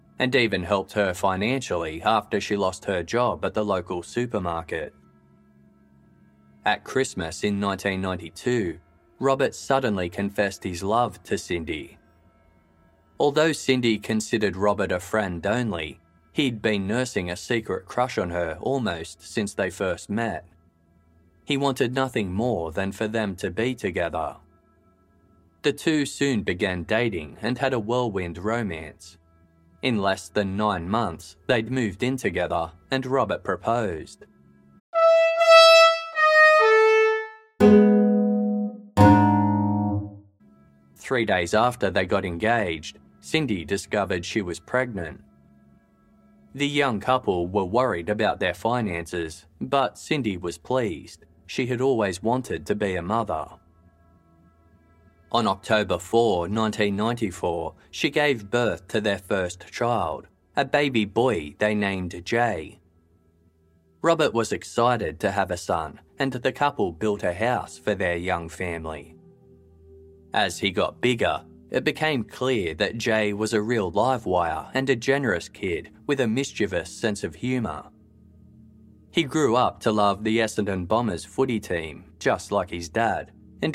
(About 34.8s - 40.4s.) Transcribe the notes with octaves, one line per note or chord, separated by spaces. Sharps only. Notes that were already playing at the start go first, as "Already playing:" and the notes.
E5
E5
D#5
A4
G#3 B3
G#2 D4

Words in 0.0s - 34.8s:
and even helped her financially after she lost her job at the local supermarket. At Christmas in 1992, Robert suddenly confessed his love to Cindy. Although Cindy considered Robert a friend only, he'd been nursing a secret crush on her almost since they first met. He wanted nothing more than for them to be together. The two soon began dating and had a whirlwind romance. In less than nine months, they'd moved in together and Robert proposed.